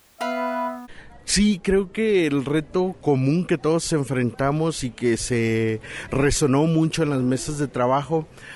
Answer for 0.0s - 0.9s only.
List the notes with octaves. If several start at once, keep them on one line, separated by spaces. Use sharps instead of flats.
B3 B4 E5 F5 B5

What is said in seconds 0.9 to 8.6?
Sí, creo que el reto común que todos enfrentamos y que se resonó mucho en las mesas de trabajo